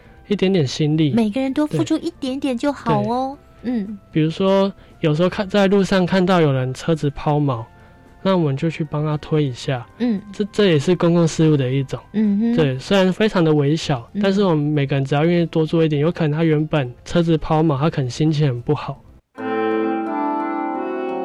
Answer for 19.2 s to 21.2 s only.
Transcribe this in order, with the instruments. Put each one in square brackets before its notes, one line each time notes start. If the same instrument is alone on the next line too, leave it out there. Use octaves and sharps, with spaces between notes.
[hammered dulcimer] A2 [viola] C4
[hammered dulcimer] G3
[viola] D4 [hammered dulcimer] E4
[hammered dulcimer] C4
[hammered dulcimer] C3 [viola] F#4
[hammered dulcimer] F#3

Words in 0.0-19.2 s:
一点点心力。每个人多付出一点点就好哦。嗯，比如说有时候看在路上看到有人车子抛锚，那我们就去帮他推一下。嗯，这这也是公共事务的一种。嗯哼，对，虽然非常的微小，但是我们每个人只要愿意多做一点，有可能他原本车子抛锚，他可能心情很不好，